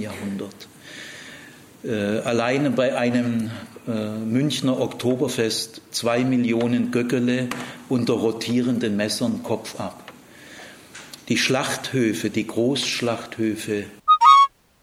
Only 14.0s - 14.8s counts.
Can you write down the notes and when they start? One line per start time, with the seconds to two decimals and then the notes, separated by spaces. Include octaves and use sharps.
14.08 D#6
14.21 A#5
14.25 C#6 D#6